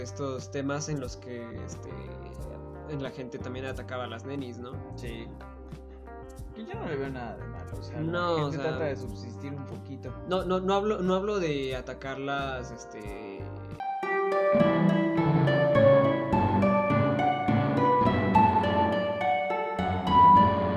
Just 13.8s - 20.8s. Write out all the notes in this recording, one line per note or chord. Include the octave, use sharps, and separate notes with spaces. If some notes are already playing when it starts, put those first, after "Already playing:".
Already playing: G5
G4
D5
A3
E3 G3 E4
E4
E3 A4
D3
C#3 E3
D5
A2 C#3 C#5
E4
G2 B2 A5
D5
A2 C#3 D4
F#5
A2 C#3 D4
B4
A2
G2 B2 E5
F#2 A2 A5
D5
D5
F#5
A4
F#2 F#5
E2 G2 B5
F#2 A2 D5